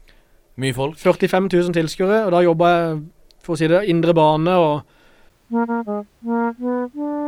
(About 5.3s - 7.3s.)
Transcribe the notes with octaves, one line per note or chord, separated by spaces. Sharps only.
A#3
A#3
G#3
A#3
B3
D4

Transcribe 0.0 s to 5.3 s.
Mye folk. 45 000 tilskuere, og da jobba jeg for å si det, indre bane og